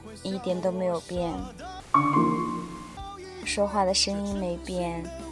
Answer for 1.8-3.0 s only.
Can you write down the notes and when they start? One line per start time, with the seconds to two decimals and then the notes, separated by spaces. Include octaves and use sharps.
1.94 D3 C#6
2.13 F3 A#3 D#4 C6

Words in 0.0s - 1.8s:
一点都没有变，